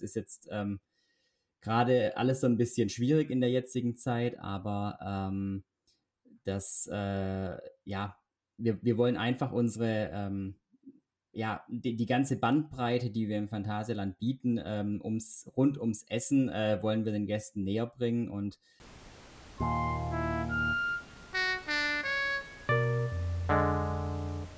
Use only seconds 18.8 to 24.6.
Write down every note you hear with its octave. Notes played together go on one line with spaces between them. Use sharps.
D#2 A#2 C6
E4
F6
F#4
D4
C#5
B2 A#4 D5
F2
D3 G#3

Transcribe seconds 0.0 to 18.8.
ist jetzt ähm, gerade alles so ein bisschen schwierig in der jetzigen Zeit, aber ähm, das, äh, ja, wir, wir wollen einfach unsere, ähm, ja, die, die ganze Bandbreite, die wir im Phantasialand bieten, ähm, ums, rund ums Essen, äh, wollen wir den Gästen näher bringen und